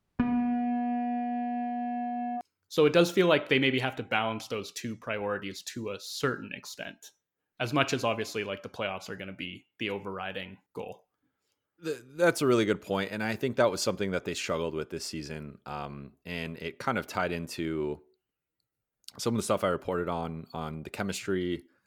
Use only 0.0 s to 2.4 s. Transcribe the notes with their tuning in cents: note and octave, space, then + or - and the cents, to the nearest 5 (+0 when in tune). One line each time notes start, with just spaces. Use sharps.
B3 -35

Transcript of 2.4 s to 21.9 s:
So it does feel like they maybe have to balance those two priorities to a certain extent. As much as obviously like the playoffs are going to be the overriding goal. That's a really good point, and I think that was something that they struggled with this season, um, and it kind of tied into some of the stuff I reported on on the chemistry